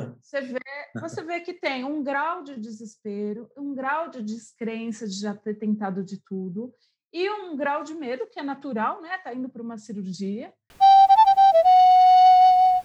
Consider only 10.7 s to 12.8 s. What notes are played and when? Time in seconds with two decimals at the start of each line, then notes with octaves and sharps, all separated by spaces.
10.81 G5
11.09 G5
11.17 A5
11.26 G5
11.36 G5
11.53 E5
11.64 F#5